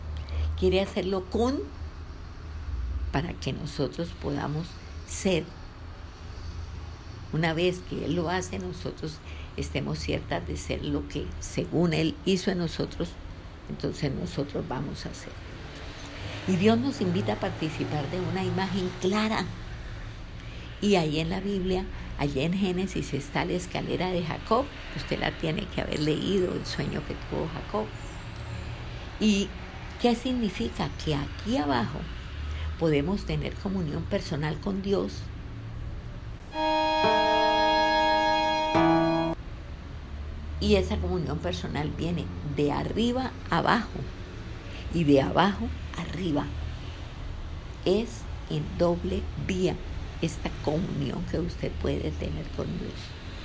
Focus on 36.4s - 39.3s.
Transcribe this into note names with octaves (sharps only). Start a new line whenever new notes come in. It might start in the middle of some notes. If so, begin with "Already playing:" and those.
D#4 G#5
A3
E3 B3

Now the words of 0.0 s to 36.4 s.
Quiere hacerlo con para que nosotros podamos ser. Una vez que Él lo hace, nosotros estemos ciertas de ser lo que según Él hizo en nosotros, entonces nosotros vamos a hacer. Y Dios nos invita a participar de una imagen clara y ahí en la Biblia, allí en Génesis está la escalera de Jacob. Usted la tiene que haber leído, el sueño que tuvo Jacob. ¿Y qué significa? Que aquí abajo podemos tener comunión personal con Dios.